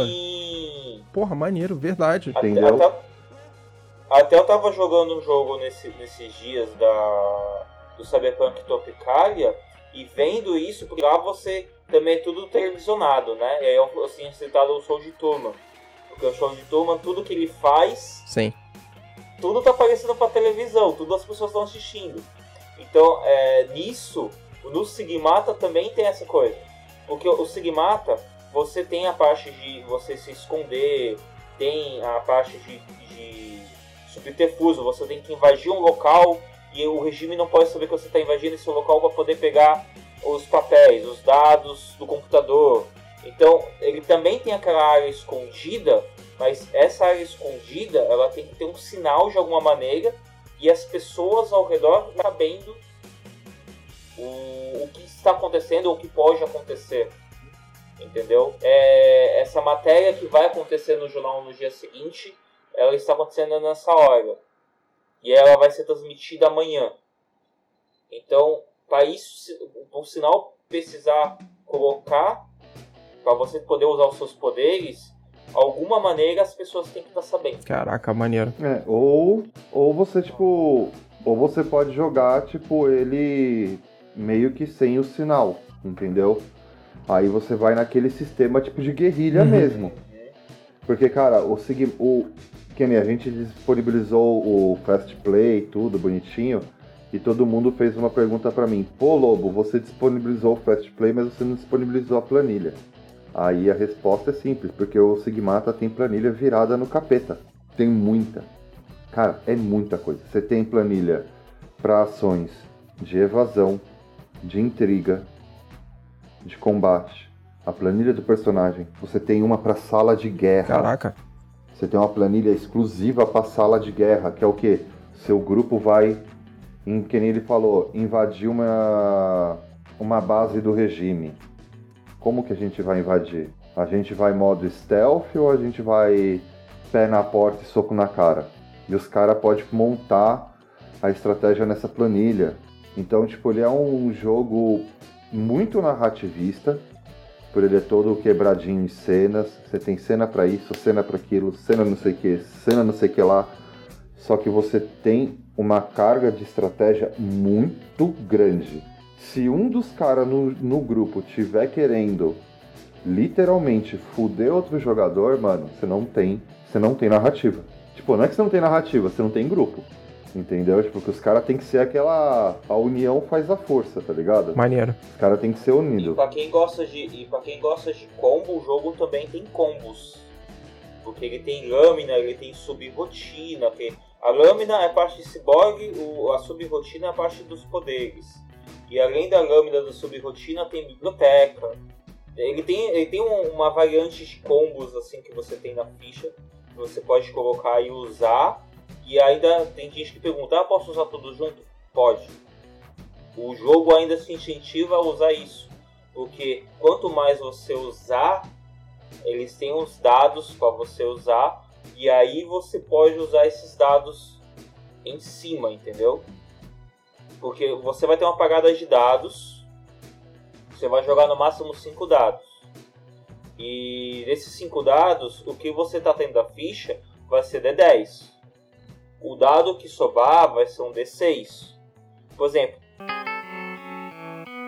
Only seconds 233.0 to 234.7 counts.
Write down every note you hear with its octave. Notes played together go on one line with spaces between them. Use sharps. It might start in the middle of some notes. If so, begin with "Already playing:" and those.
Already playing: G3
C4 G#4
A4
F#3
C#4
E3
B3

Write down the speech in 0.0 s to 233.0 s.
sim. Porra, maneiro, verdade. Entendeu? até, até eu tava jogando um jogo nesse- nesses dias da, do Cyberpunk Tropicalia e vendo isso, porque lá você também é tudo televisionado, né? E aí eu, eu tinha citado o show de turma. Porque o show de turma, tudo que ele faz, Sim. tudo tá aparecendo pra televisão, tudo as pessoas estão assistindo. Então, é, nisso, no Sigmata também tem essa coisa. Porque o Sigmata, você tem a parte de você se esconder, tem a parte de, de subterfúgio, você tem que invadir um local e o regime não pode saber que você está invadindo esse local para poder pegar os papéis, os dados do computador. Então, ele também tem aquela área escondida, mas essa área escondida, ela tem que ter um sinal de alguma maneira e as pessoas ao redor sabendo o, o que está acontecendo ou o que pode acontecer. Entendeu? É, essa matéria que vai acontecer no jornal no dia seguinte, ela está acontecendo nessa hora. E ela vai ser transmitida amanhã. Então, para isso, o sinal precisar colocar, para você poder usar os seus poderes, alguma maneira as pessoas têm que estar sabendo. Caraca, maneiro. É, ou, ou você, tipo. Ou você pode jogar, tipo, ele meio que sem o sinal, entendeu? Aí você vai naquele sistema tipo de guerrilha Uhum. mesmo. Porque, cara, o o nem a gente disponibilizou o Fast Play, tudo bonitinho, e todo mundo fez uma pergunta pra mim: "Pô, Lobo, você disponibilizou o Fast Play, mas você não disponibilizou a planilha?" Aí a resposta é simples, porque o Sigmata tem planilha virada no capeta. Tem muita. Cara, é muita coisa. Você tem planilha para ações de evasão, de intriga, de combate. A planilha do personagem. Você tem uma para sala de guerra. Caraca. Você tem uma planilha exclusiva para sala de guerra, que é o quê? Seu grupo vai, em, que nem ele falou, invadir uma, uma base do regime. Como que a gente vai invadir? A gente vai modo stealth ou a gente vai pé na porta e soco na cara? E os caras podem montar a estratégia nessa planilha. Então, tipo, ele é um jogo muito narrativista, por ele é todo quebradinho em cenas. Você tem cena para isso, cena para aquilo, cena não sei o que, cena não sei o que lá. Só que você tem uma carga de estratégia muito grande. Se um dos caras no, no grupo tiver querendo literalmente fuder outro jogador, mano, você não tem, você não tem narrativa. Tipo, não é que você não tem narrativa, você não tem grupo. Entendeu? Tipo, que os caras tem que ser aquela. A união faz a força, tá ligado? Maneiro. Os caras tem que ser E unidos. pra quem gosta de e para quem gosta de combo, o jogo também tem combos. Porque ele tem lâmina, ele tem subrotina, que a lâmina é parte de cyborg, o, a subrotina é a parte dos poderes. E além da lâmina da subrotina tem biblioteca. Ele tem, ele tem um- uma variante de combos assim que você tem na ficha, que você pode colocar e usar. E ainda tem gente que pergunta, ah, posso usar tudo junto? Pode. O jogo ainda se incentiva a usar isso. Porque quanto mais você usar, eles têm os dados para você usar. E aí você pode usar esses dados em cima, entendeu? Porque você vai ter uma pagada de dados. Você vai jogar no máximo 5 dados. E desses 5 dados, o que você está tendo da ficha vai ser D10. O dado que sobrar vai ser um D6. Por exemplo,